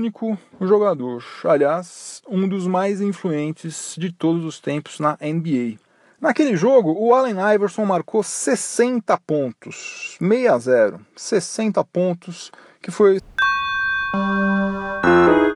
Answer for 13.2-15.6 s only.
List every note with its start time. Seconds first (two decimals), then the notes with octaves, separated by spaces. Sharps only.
13.39 C#6 G6
14.13 G3
15.03 F2 F4 E6 F#6
15.27 D#4 E4 G#4 B4